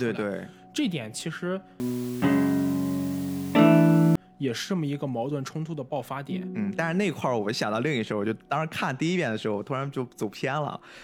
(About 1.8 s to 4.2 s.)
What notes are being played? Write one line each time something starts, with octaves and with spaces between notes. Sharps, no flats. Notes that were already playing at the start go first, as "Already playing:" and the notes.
Already playing: B2
F#2 C#3 G#3
E3 A3 D4